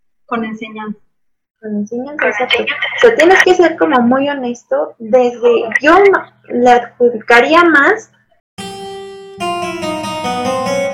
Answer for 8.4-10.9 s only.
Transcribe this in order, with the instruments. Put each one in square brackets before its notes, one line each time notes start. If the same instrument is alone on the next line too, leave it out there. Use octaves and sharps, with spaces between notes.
[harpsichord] G4
F4
E4
D#4
D#4
B3
C4
C#4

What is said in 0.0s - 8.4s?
con enseñanza con enseñanza. O sea, tienes que ser como muy honesto desde, yo le adjudicaría más